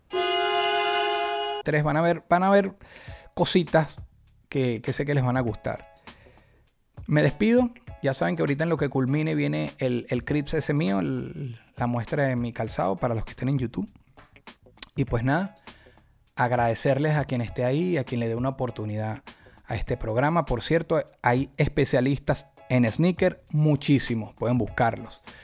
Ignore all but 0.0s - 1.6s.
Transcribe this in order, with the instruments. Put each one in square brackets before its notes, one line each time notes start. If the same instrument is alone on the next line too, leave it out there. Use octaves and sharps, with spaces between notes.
[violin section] F4 F5 F#6 [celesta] F#4 [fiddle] G#4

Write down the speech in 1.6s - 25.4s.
3. Van a ver, van a ver cositas que, sé que les van a gustar. Me despido. Ya saben que ahorita en lo que culmine viene el, el Crips ese mío, la muestra de mi calzado para los que estén en YouTube. Y pues nada, agradecerles a quien esté ahí, a quien le dé una oportunidad a este programa. Por cierto, hay especialistas en sneaker, muchísimos, pueden buscarlos.